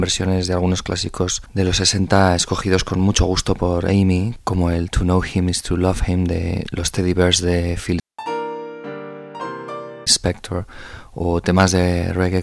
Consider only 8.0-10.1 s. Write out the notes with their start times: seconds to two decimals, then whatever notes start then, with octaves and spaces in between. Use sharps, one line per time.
8.18 A5
8.26 E3 A#3 D4 A#4 A#5
8.84 D3 G3 A#3 D4
9.35 A#5
9.40 C3 E3 A#3 C5 C6
9.68 D5 D6